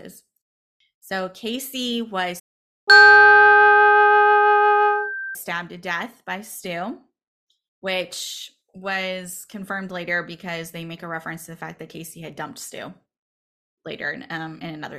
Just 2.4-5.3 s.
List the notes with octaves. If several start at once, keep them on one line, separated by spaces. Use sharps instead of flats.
G#4 G6